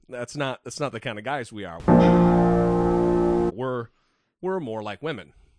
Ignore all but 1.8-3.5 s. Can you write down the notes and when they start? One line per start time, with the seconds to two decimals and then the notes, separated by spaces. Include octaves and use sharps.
1.88 A#1 A#2 F3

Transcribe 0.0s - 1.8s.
That's not that's not the kind of guys we are.